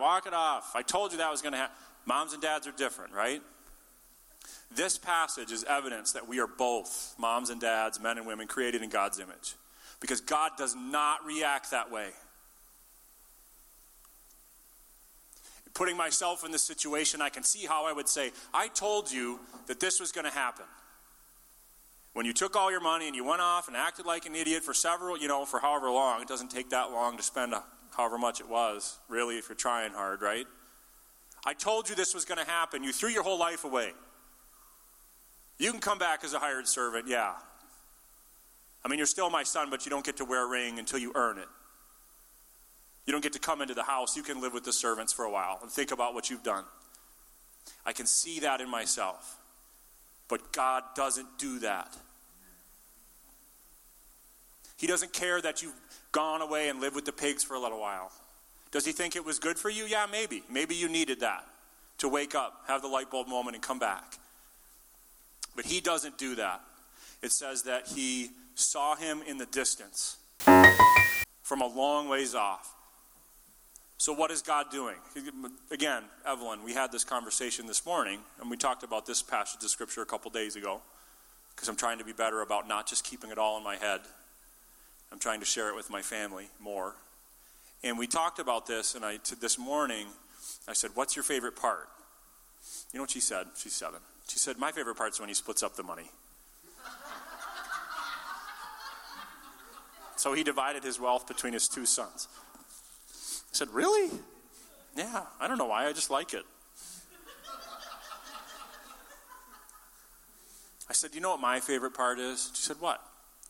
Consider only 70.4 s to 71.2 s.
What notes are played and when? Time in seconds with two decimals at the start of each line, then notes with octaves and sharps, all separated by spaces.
70.47 F#2
70.64 A#6
70.80 B5
70.96 D7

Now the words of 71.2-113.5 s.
from a long ways off. So, what is God doing? Again, Evelyn, we had this conversation this morning, and we talked about this passage of Scripture a couple days ago, because I'm trying to be better about not just keeping it all in my head I'm trying to share it with my family more. And we talked about this, and I this morning I said, "What's your favorite part?" You know what she said? She's seven. She said, "My favorite part is when he splits up the money." So he divided his wealth between his two sons. I said, "Really?" Yeah. I don't know why. I just like it. I said, "You know what my favorite part is?" She said, "What?"